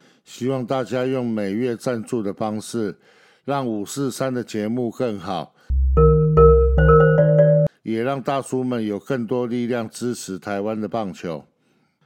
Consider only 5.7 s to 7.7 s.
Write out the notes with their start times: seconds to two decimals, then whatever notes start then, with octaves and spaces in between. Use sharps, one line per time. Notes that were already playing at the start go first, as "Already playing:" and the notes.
Already playing: C2
5.97 D#3 A#4
6.37 C2 A#4
6.78 D#3 C5
6.88 A#4
7.00 C5
7.18 D#3 D5
7.38 D5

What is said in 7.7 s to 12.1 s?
也让大叔们有更多力量支持台湾的棒球。